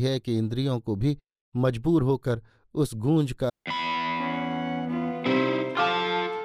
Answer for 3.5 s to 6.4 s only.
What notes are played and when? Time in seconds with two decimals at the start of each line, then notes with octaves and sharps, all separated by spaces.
3.67 E2 B5
4.18 C#4 F#5
4.88 B3 F4
5.26 C3 G3 D#4 E4 C5
5.77 F4 A4 F5 A5 D6 F6